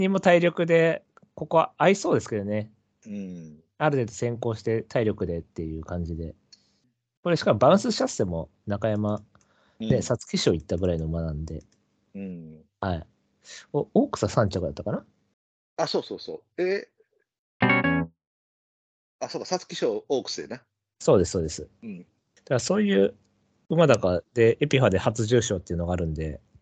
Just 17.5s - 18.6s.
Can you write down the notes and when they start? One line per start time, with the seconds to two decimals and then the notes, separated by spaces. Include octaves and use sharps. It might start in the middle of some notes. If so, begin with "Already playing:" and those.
17.62 B2 G3 C4
17.69 C#4 C#5
17.84 E2 C#4 C#5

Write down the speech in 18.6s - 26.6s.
あ、そうか、皐月賞オークスでね。そうです、そうです。うん。だからそういう馬高で、エピファで初重賞っていうのがあるんで、